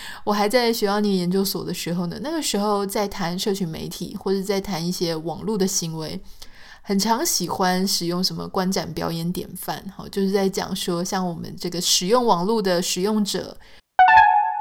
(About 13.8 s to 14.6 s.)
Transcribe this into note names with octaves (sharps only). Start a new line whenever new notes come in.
F#5
A5
G#5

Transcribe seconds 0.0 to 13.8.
我还在学校念研究所的时候呢，那个时候在谈社群媒体，或者在谈一些网络的行为，很常喜欢使用什么观展表演典范，哈，就是在讲说，像我们这个使用网络的使用者，